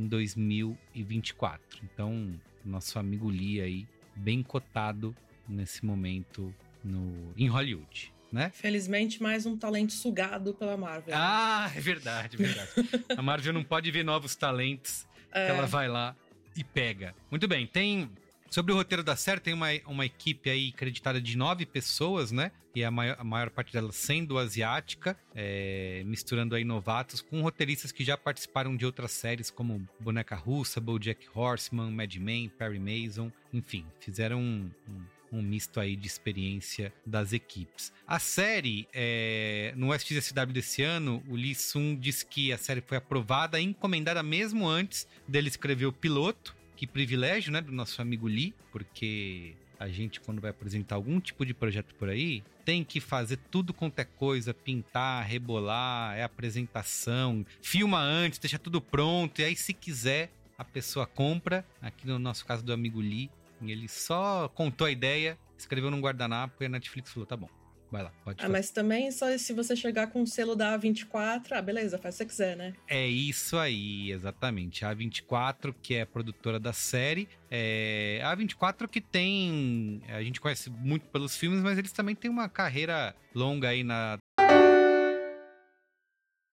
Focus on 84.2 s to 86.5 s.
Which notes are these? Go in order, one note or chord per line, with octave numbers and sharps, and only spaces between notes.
G4
D4 F#4